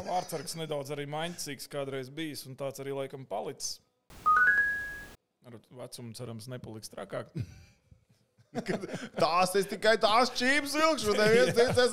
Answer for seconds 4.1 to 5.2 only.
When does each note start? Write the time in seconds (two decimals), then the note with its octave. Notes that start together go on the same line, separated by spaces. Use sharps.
4.26 D#6
4.37 F#6
4.47 G#6
4.58 G#6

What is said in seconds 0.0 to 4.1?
vārdsargs nedaudz arī maņcīgs kādreiz bijis, un tāds arī laikam palicis.